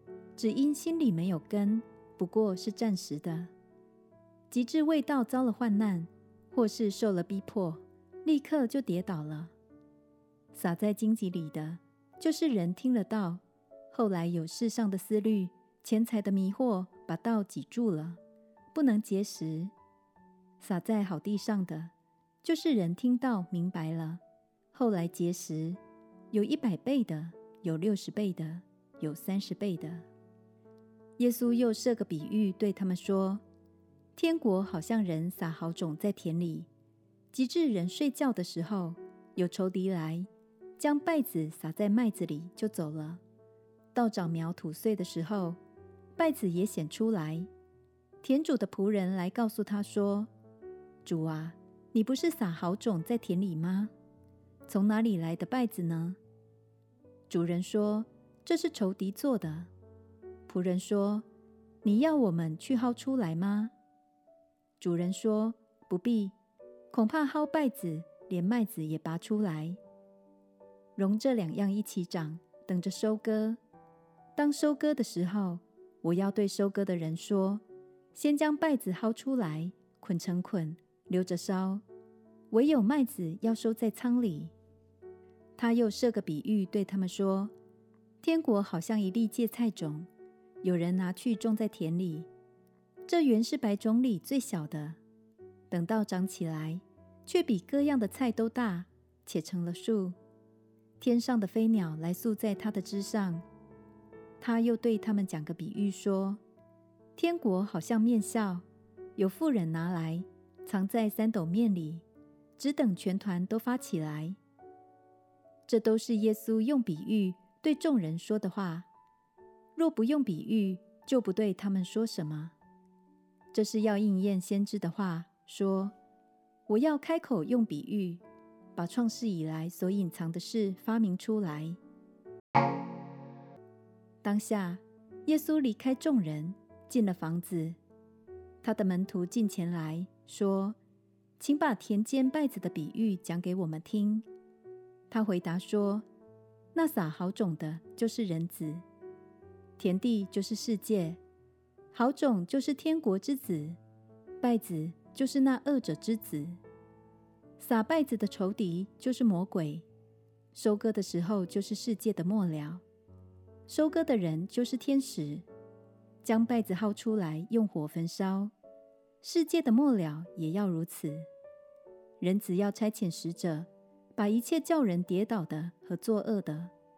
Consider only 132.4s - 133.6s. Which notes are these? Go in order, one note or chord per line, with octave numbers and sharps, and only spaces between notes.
C#3 F3 A#3 C#4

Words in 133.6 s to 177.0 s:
当下，耶稣离开众人，进了房子。他的门徒进前来说：“请把田间稗子的比喻讲给我们听。”他回答说：“那撒好种的，就是人子；田地就是世界。好种就是天国之子，稗子就是那恶者之子。”撒稗子的仇敌就是魔鬼，收割的时候就是世界的末了，收割的人就是天使，将稗子薅出来用火焚烧。世界的末了也要如此。人子要差遣使者，把一切叫人跌倒的和作恶的，